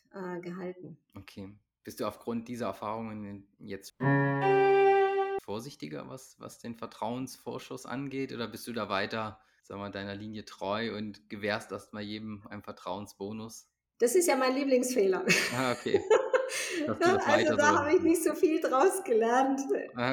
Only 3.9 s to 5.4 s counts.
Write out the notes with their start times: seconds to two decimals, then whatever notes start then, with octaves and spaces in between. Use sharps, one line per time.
4.00 C#3
4.42 G4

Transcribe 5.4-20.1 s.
vorsichtiger, was, was den Vertrauensvorschuss angeht? Oder bist du da weiter, sagen wir, deiner Linie treu und gewährst erstmal jedem einen Vertrauensbonus? Das ist ja mein Lieblingsfehler. Ah, okay. also da so. habe ich nicht so viel draus gelernt. Ah,